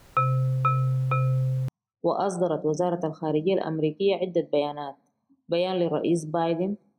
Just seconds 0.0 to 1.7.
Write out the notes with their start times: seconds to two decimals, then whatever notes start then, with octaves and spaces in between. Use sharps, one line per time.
0.17 C3
0.65 C3
1.11 C3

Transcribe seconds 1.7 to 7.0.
وأصدرت وزارة الخارجية الأمريكية عدة بيانات. بيان للرئيس بايدن